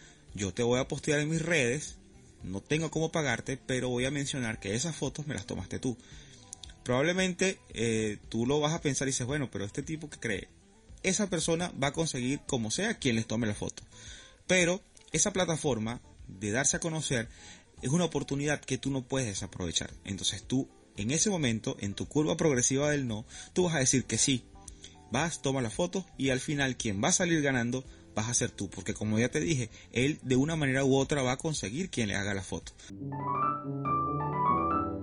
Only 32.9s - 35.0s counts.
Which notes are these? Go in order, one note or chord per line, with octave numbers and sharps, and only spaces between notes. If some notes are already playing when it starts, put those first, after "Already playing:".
Already playing: G2
C#3
A5
G3 B5
C#6
D6
D4 E6
C#3
E2 D6
D3
A5
F#3
B5
E2 C#6
D6
G2 E6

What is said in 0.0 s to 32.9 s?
Yo te voy a postear en mis redes, no tengo cómo pagarte, pero voy a mencionar que esas fotos me las tomaste tú. Probablemente eh, tú lo vas a pensar y dices, bueno, pero este tipo que cree, esa persona va a conseguir como sea quien les tome la foto. Pero esa plataforma de darse a conocer es una oportunidad que tú no puedes desaprovechar. Entonces tú, en ese momento, en tu curva progresiva del no, tú vas a decir que sí, vas, toma la foto y al final quien va a salir ganando vas a ser tú, porque como ya te dije, él de una manera u otra va a conseguir quien le haga la foto.